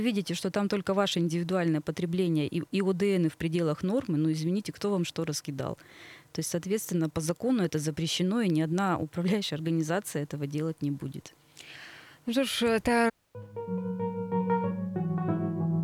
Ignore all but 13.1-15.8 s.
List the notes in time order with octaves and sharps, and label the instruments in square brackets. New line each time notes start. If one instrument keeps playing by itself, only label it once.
[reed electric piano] G#2 B4
A#4
F#3
B4
G#2 A#4
F#3 A#4
B4
A#4
G#2 C#5
E3 F#4
F#4
G#2 E4
E3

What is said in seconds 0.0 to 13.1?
видите, что там только ваше индивидуальное потребление и, и ОДН в пределах нормы, ну извините, кто вам что раскидал. То есть, соответственно, по закону это запрещено, и ни одна управляющая организация этого делать не будет. Ну что ж, это